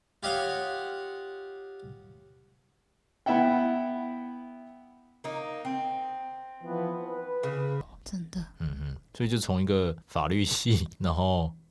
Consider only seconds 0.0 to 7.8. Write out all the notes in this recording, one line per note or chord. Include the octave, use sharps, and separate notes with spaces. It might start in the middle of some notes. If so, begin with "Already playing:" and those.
F4 G4 C#5 D#5 F5 F#5
B3 E4 E5 F#5 G5
A#3 D#4
C4
E3 F3 B3
B4
C#3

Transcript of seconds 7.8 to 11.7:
嗯、真的，嗯嗯。所以就从一个法律系，然后